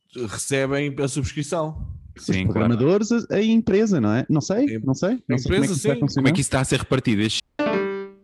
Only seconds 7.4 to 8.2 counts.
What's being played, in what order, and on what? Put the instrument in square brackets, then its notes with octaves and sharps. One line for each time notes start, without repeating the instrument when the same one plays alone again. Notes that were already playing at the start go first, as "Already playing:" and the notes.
[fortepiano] D4
A3
G3